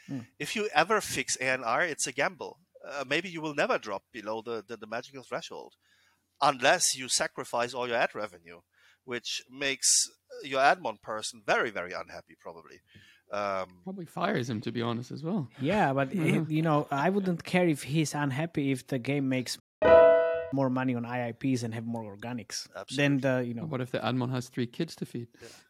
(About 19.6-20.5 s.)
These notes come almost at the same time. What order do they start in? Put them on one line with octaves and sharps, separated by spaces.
D#5 B4 E5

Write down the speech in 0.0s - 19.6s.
Hmm. if you ever fix ANR it's a gamble. Uh, maybe you will never drop below the, the, the magical threshold unless you sacrifice all your ad revenue which makes your admon person very very unhappy probably um, Probably fires him to be honest as well. Yeah, but it- you know, I wouldn't care if he's unhappy if the game makes